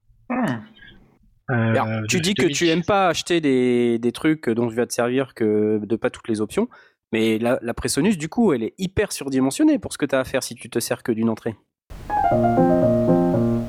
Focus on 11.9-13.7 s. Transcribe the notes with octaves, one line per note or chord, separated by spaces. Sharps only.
G#5
G5
F5
A#2 D#5
F5
F3 C4 G5
D#5
A#2 D#5
F3 C4
A#2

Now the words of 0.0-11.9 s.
Euh, Alors, tu dis que tu aimes pas acheter des, des trucs dont tu vas te servir que de pas toutes les options, mais la, la Presonus, du coup, elle est hyper surdimensionnée pour ce que tu as à faire si tu te sers que d'une entrée.